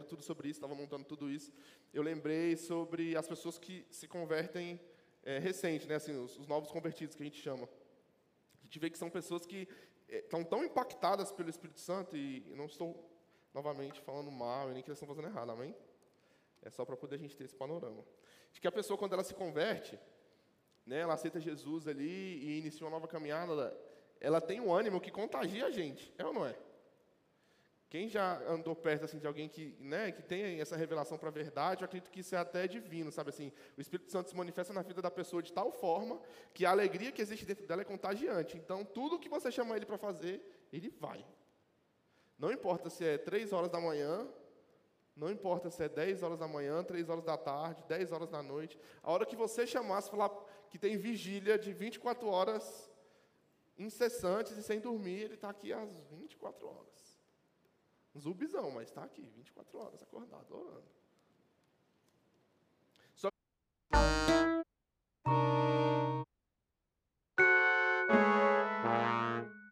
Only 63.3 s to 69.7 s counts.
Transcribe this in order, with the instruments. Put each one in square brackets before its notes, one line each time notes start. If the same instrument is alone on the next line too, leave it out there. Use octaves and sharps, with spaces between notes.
[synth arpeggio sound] G#1 D4 [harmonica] D#3
[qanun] E4
[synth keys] C3 [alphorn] D4 [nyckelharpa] D#4 A#4 [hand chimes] A#5 C#6
[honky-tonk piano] F#4 [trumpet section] A4 C5 F#5 [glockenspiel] F#6 C#7
[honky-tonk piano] G#3 A3 [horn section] G#4 C#5 [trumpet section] B4 E5 A5
[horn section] A#2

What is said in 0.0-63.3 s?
tudo sobre isso, estava montando tudo isso, eu lembrei sobre as pessoas que se convertem é, recente, né, assim, os, os, novos convertidos que a gente chama. A gente vê que são pessoas que é, estão tão impactadas pelo Espírito Santo, e, não estou novamente falando mal, e nem que eles estão fazendo errado, amém? É só para poder a gente ter esse panorama. De que a pessoa, quando ela se converte, né, ela aceita Jesus ali e inicia uma nova caminhada, ela, tem um ânimo que contagia a gente, é ou não é? Quem já andou perto assim de alguém que, né, que tem essa revelação para a verdade, eu acredito que isso é até divino, sabe assim? O Espírito Santo se manifesta na vida da pessoa de tal forma que a alegria que existe dentro dela é contagiante. Então, tudo que você chama ele para fazer, ele vai. Não importa se é três horas da manhã, não importa se é 10 horas da manhã, 3 horas da tarde, 10 horas da noite. A hora que você chamar, se falar que tem vigília de 24 horas incessantes e sem dormir, ele está aqui às 24 horas. Um zumbizão, mas está aqui, 24 horas, acordado, orando. Só